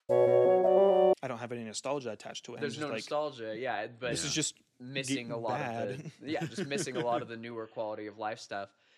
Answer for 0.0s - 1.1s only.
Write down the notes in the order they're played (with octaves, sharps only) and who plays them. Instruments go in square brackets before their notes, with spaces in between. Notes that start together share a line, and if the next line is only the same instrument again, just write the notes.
[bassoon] B2 [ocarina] C#5
[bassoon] B2
F#3
[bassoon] F#3 [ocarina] D5 E5
[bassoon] G3
F#3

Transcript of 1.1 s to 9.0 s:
I don't have any nostalgia attached to it. There's no like, nostalgia, yeah, but This is just missing a lot bad. of the yeah, just missing a lot of the newer quality of life stuff.